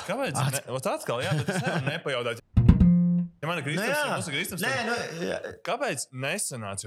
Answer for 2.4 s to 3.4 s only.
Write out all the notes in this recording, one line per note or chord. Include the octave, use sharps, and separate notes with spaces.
A#2
D#3
F3